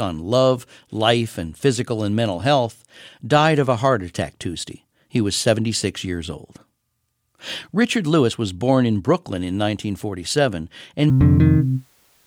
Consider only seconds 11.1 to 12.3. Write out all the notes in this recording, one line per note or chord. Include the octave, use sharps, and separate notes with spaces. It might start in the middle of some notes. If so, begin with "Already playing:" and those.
Already playing: C3
F2 D3
D#3